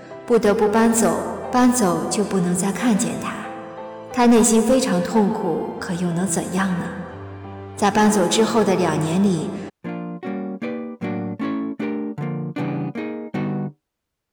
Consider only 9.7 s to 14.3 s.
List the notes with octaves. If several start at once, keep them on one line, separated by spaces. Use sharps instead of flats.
F3 A#3 D4 F4
G3 A#3 C#4 F#4
A#3 D#4 G4 B4 D5
A2 F#3 A#3 D4 F#4
A3 C#4 E4 A4 C#5
A3 D4 G4 A#4
D3 F3 A#3
C#3 E3 G3 B3 D4
A#3 D#4 G#4
D3 G3 B3 D#4 F#4